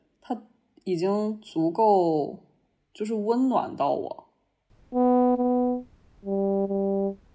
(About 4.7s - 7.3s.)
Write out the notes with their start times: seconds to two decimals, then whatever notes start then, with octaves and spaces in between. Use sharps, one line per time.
4.94 B3
5.37 B3
6.25 G3
6.68 G3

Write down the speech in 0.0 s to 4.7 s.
它已经足够，就是温暖到我，